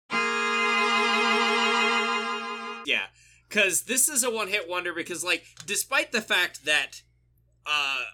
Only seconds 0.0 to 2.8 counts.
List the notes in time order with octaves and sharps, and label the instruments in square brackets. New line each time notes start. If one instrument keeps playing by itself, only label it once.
[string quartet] A#3 G#4 C6 D#6 F6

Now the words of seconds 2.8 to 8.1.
Yeah, because this is a one hit wonder. Because like, despite the fact that uh,